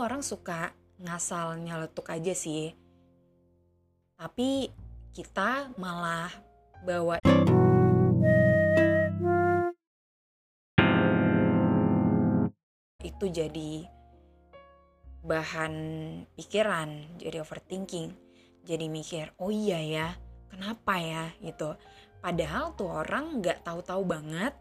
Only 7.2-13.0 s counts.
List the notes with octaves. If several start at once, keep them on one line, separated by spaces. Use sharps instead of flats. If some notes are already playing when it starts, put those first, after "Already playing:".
G2 E3 C4 C#5 D5
B1 F#4
D#5
E4
F4
E2 G#2 C3 F3